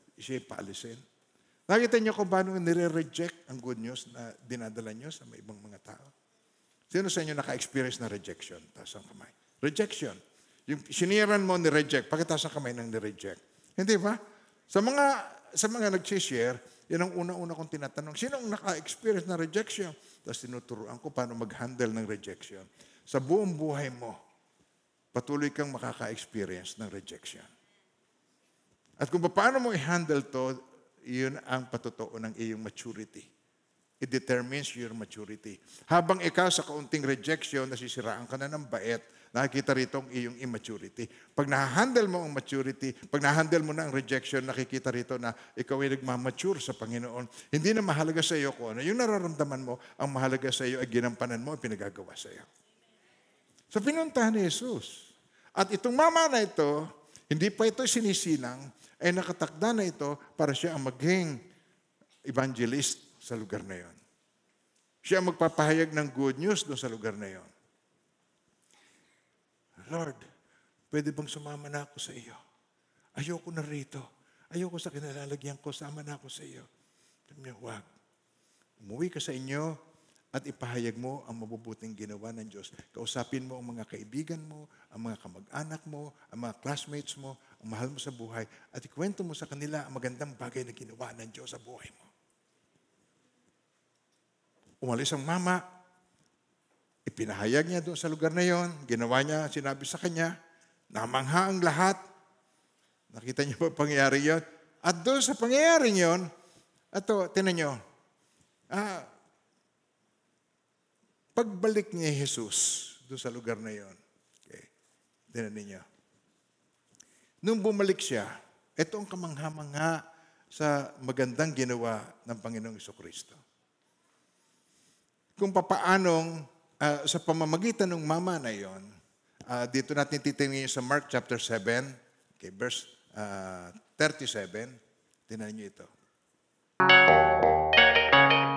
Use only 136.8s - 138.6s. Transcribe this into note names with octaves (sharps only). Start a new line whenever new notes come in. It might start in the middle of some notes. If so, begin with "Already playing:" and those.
Already playing: C#3 F#3
C#5 F#5
D#2
D#2
D#5
A#3 C#5 F#5
A#4 D#5
C#3 C#5 F#5
A#4 D#5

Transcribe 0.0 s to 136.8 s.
siya'y paalisin. Nakita niyo kung paano nire-reject ang good news na dinadala niyo sa may ibang mga tao? Sino sa inyo naka-experience na rejection? Taas ang kamay. Rejection. Yung siniran mo, ni-reject. Pagkataas ang kamay ng ni-reject. Hindi ba? Sa mga sa mga nag-share, yan ang una-una kong tinatanong. Sino ang naka-experience na rejection? Tapos tinuturuan ko paano mag-handle ng rejection. Sa buong buhay mo, patuloy kang makaka-experience ng rejection. At kung paano mo i-handle to, yun ang patutuo ng iyong maturity. It determines your maturity. Habang ikaw sa kaunting rejection, nasisiraan ka na ng bait, nakikita rito ang iyong immaturity. Pag nahandle mo ang maturity, pag nahandle mo na ang rejection, nakikita rito na ikaw ay nagmamature sa Panginoon. Hindi na mahalaga sa iyo kung ano. Yung nararamdaman mo, ang mahalaga sa iyo ay ginampanan mo at pinagagawa sa iyo. So pinuntahan ni Jesus. At itong mama na ito, hindi pa ito sinisilang, ay nakatakda na ito para siya ang maging evangelist sa lugar na yon. Siya ang magpapahayag ng good news doon sa lugar na yon. Lord, pwede bang sumama na ako sa iyo? Ayoko na rito. Ayoko sa kinalalagyan ko, sama na ako sa iyo. Sabi niya, huwag. Umuwi ka sa inyo at ipahayag mo ang mabubuting ginawa ng Diyos. Kausapin mo ang mga kaibigan mo, ang mga kamag-anak mo, ang mga classmates mo, ang mahal mo sa buhay, at ikwento mo sa kanila ang magandang bagay na ginawa ng Diyos sa buhay mo. Umalis ang mama, ipinahayag niya doon sa lugar na yon, ginawa niya, sinabi sa kanya, namangha ang lahat. Nakita niyo ba pangyayari yon? At doon sa pangyayari yon, ato, tinan niyo, ah, pagbalik ni Jesus doon sa lugar na yon, okay, tinan ninyo, nung bumalik siya, ito ang kamangha-mangha sa magandang ginawa ng Panginoong Kristo. Kung papaanong uh, sa pamamagitan ng mama na yon, uh, dito natin titingnan sa Mark chapter 7, okay, verse uh, 37, tinan niyo ito.